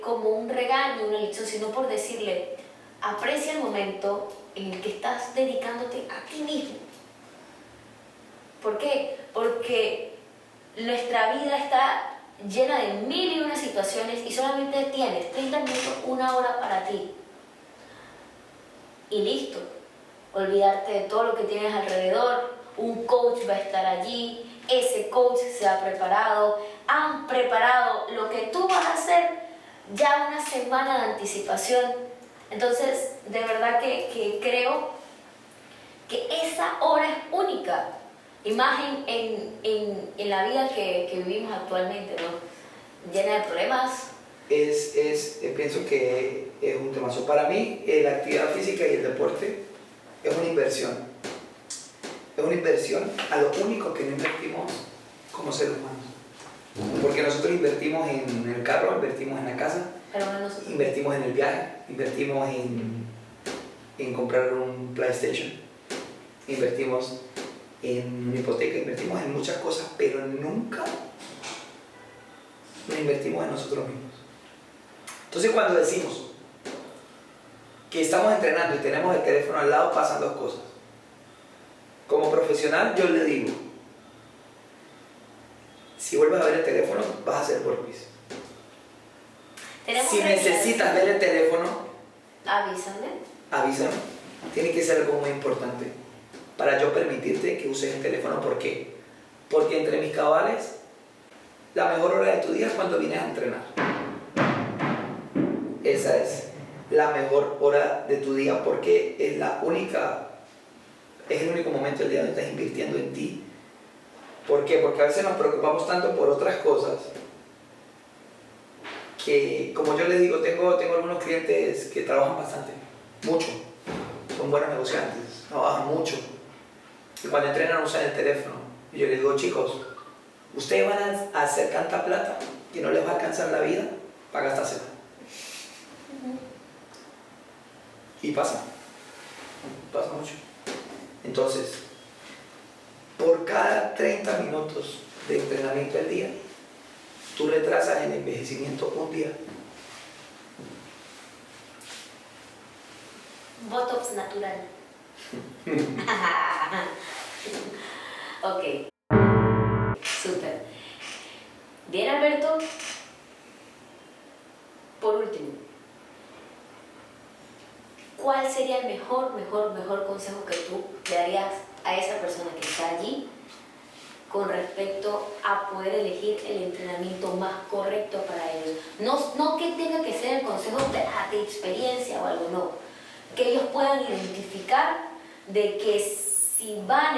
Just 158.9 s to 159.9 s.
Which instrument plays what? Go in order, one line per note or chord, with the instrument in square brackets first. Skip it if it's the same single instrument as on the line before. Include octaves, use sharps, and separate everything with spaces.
[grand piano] B1 A2 G3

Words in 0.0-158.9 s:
como un regaño, una lección, sino por decirle, aprecia el momento, en el que estás dedicándote a ti mismo. ¿Por qué? Porque nuestra vida está llena de mil y una situaciones y solamente tienes 30 minutos, una hora para ti. Y listo. Olvidarte de todo lo que tienes alrededor. Un coach va a estar allí. Ese coach se ha preparado. Han preparado lo que tú vas a hacer ya una semana de anticipación entonces, de verdad que, creo que esa hora es única, imagen en, la vida que, vivimos actualmente, ¿no? Llena de problemas. Es, es, eh, pienso que es un tema. Para mí, eh, la actividad física y el deporte es una inversión. Es una inversión a lo único que no invertimos como seres humanos. Porque nosotros invertimos en el carro, invertimos en la casa, invertimos en el viaje, invertimos en, en comprar un PlayStation, invertimos en una hipoteca, invertimos en muchas cosas, pero nunca nos invertimos en nosotros mismos. Entonces cuando decimos que estamos entrenando y tenemos el teléfono al lado, pasan dos cosas. Como profesional yo le digo, si vuelves a ver el teléfono, vas a hacer burpees. Si necesitas ver el teléfono, avísame. Avísame. Tiene que ser algo muy importante para yo permitirte que uses el teléfono. ¿Por qué? Porque entre mis cabales, la mejor hora de tu día es cuando vienes a entrenar. Esa es la mejor hora de tu día porque es la única, es el único momento del día donde estás invirtiendo en ti. ¿Por qué? Porque a veces nos preocupamos tanto por otras cosas que, como yo les digo, tengo, tengo algunos clientes que trabajan bastante, mucho, son buenos negociantes, trabajan mucho. Cuando entrenan usan el teléfono. Yo les digo, chicos, ustedes van a hacer tanta plata que no les va a alcanzar la vida para gastársela. Y pasa, pasa mucho. Entonces, por cada 30 minutos de entrenamiento al día, tú retrasas el envejecimiento un día. Botox natural. ok,